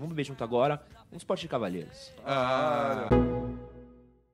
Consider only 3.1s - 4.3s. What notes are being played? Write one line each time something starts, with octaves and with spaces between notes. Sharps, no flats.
A#1 B2 E3 G#4 B4